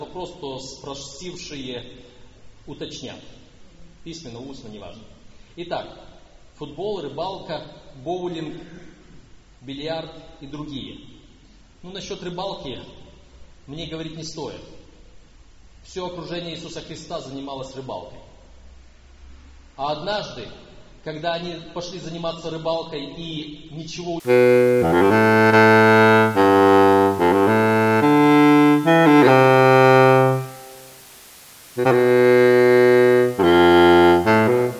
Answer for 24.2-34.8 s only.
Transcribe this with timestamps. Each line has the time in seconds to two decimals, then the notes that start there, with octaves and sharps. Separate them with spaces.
24.27 B2
24.82 E2
24.92 F2
25.01 G2
25.11 A2
25.52 A2
26.36 G2
27.19 F2
27.32 G2
27.47 A2
28.02 D3
28.86 E3
29.06 D3
29.23 B2
29.28 C3
31.77 B2
31.85 C3
31.92 B2
33.38 G2
33.43 F2
34.26 A2
34.48 B2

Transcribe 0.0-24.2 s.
вопрос, то спросившие уточнят. Письменно, устно, неважно. Итак, футбол, рыбалка, боулинг, бильярд и другие. Ну, насчет рыбалки мне говорить не стоит. Все окружение Иисуса Христа занималось рыбалкой. А однажды, когда они пошли заниматься рыбалкой и ничего у